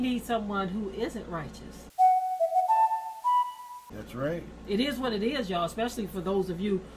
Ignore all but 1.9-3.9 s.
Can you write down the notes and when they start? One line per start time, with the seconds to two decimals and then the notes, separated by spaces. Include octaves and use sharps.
1.99 F#5
2.40 E5
2.54 F#5
2.68 A5
3.25 B5